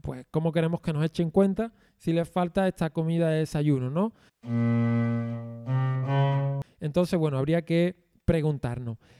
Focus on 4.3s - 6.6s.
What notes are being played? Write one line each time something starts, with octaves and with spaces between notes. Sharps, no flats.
A#2
C3
C#3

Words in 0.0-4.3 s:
pues cómo queremos que nos echen cuenta si les falta esta comida de desayuno, ¿no?